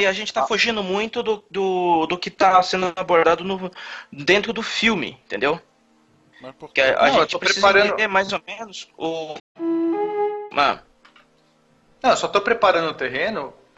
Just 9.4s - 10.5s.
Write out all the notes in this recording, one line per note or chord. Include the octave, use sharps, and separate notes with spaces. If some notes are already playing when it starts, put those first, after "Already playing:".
E4
G#4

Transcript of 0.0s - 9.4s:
aí a gente tá fugindo muito do, do, do que tá sendo abordado no, dentro do filme, entendeu? Mas por Que a, a Não, eu gente tô precisa preparando- entender mais ou menos o.